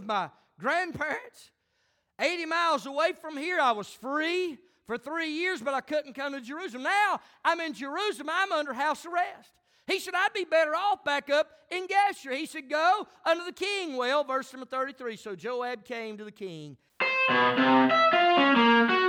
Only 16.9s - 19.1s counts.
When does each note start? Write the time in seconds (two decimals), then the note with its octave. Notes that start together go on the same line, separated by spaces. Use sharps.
17.02 C5
17.29 B2
17.57 C3
17.91 E5
18.13 F4
18.37 C#4
18.56 A#3
18.89 F#4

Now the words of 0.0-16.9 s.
my grandparents. 80 miles away from here, I was free for three years, but I couldn't come to Jerusalem. Now I'm in Jerusalem, I'm under house arrest. He said, I'd be better off back up in Geshur. He said, Go unto the king. Well, verse number 33. So Joab came to the king